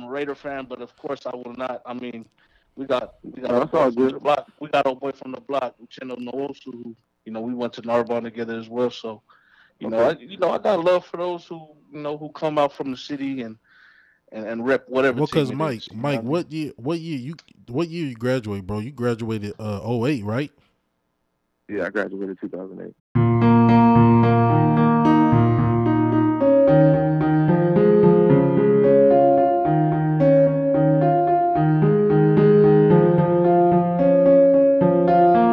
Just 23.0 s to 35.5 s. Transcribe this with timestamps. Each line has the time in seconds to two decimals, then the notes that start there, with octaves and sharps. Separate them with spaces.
23.15 A#2
23.41 A#3
23.69 A#3
23.95 A#2
24.23 A#3
24.49 D#3
24.77 A#3
25.05 D#4
25.32 A#2
25.58 A#2
25.86 D#4
26.12 D#4
26.40 C#4
26.67 D#3
26.94 D#3
27.21 D#3
27.48 F3
27.76 G#3
28.03 F3
28.30 C#3
28.57 G#3
28.83 C#4
29.10 F4
29.37 F4
29.65 D#3
29.92 D#3
30.20 C#4
30.47 C#4
30.74 D#3
31.01 F4
31.27 F4
31.55 D#3
31.82 G#3
32.10 D#3
32.37 G#3
32.64 D#3
32.90 F3
33.18 F3
33.44 F4
33.72 F3
33.99 C#4
34.26 C#4
34.54 C#4
34.81 F3
35.08 F4
35.34 A#3